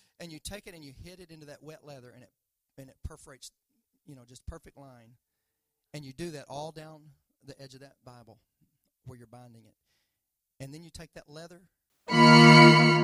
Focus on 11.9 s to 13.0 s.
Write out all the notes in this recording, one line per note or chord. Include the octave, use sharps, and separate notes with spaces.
D#3 A#3 F4 B5 F6 C#7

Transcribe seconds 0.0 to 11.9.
and you take it and you hit it into that wet leather and it and it perforates, you know, just perfect line. And you do that all down the edge of that Bible where you're binding it. And then you take that leather